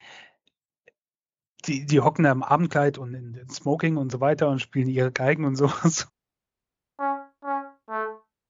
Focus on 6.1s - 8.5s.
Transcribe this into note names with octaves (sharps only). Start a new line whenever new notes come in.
C#4
C#4
A3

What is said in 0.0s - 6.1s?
die, die hocken da im Abendkleid und in den Smoking und so weiter und spielen ihre Geigen und sowas.